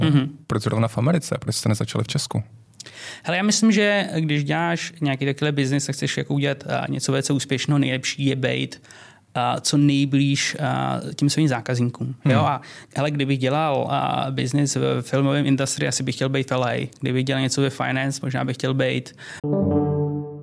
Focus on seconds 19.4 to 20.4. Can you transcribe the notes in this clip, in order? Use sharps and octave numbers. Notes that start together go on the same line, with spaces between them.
D3
G3
F#2
D3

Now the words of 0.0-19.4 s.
Hmm. Proč zrovna v Americe? Proč jste nezačali v Česku? Hele, já myslím, že když děláš nějaký takový biznis a chceš jako udělat něco velice úspěšného, nejlepší je být co nejblíž tím svým zákazníkům. Hmm. Jo? A hele, kdybych dělal business v filmovém industrii, asi bych chtěl být v LA. Kdybych dělal něco ve finance, možná bych chtěl být